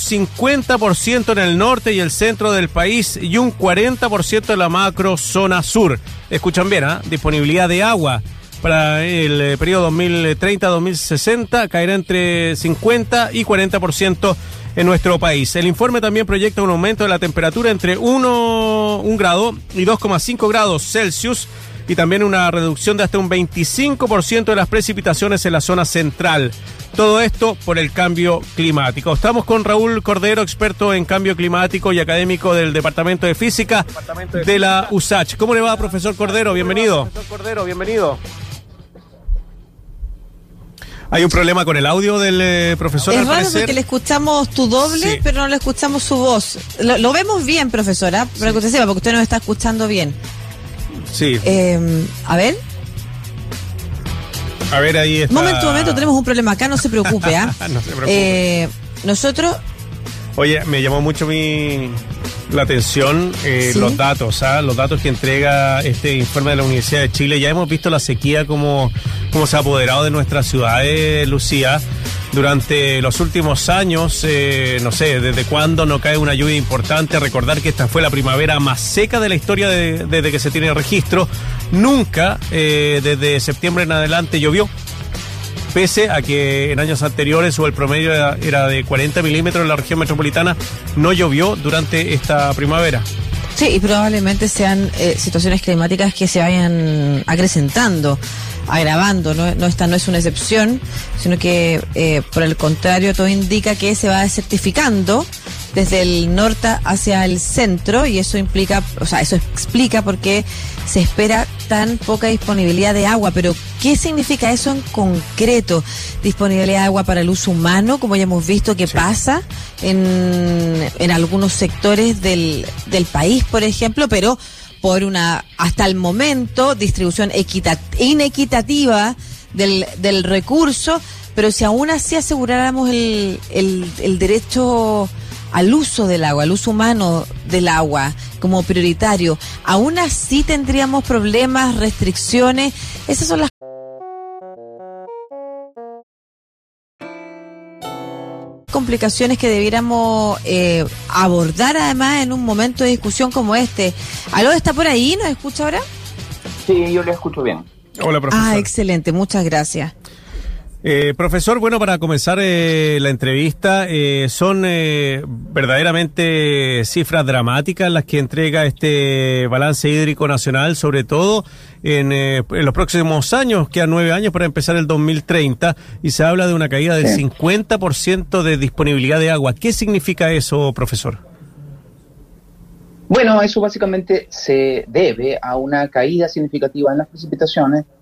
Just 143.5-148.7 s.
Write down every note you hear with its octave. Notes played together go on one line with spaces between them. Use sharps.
C3
F#4
F#3
A#2
F#3
A#4
C#4
A#3
F3 D4 E4
C3 E3 C#4 A4 F#5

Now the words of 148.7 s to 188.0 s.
complicaciones que debiéramos eh, abordar además en un momento de discusión como este. ¿Aló está por ahí? ¿Nos escucha ahora? Sí, yo le escucho bien. Hola, profesor. Ah, excelente, muchas gracias. Eh, profesor, bueno, para comenzar eh, la entrevista, eh, son verdaderamente cifras dramáticas las que entrega este balance hídrico nacional, sobre todo en, los próximos años, quedan nueve años para empezar el 2030, y se habla de una caída del 50% de disponibilidad de agua. ¿Qué significa eso, profesor? Bueno, eso básicamente se debe a una caída significativa en las precipitaciones